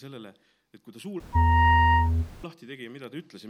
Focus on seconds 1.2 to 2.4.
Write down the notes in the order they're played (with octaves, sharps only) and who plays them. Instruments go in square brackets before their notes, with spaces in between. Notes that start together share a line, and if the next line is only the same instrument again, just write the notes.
[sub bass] E2 [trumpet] A#5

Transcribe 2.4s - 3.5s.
lahti tegi ja mida ta ütles ja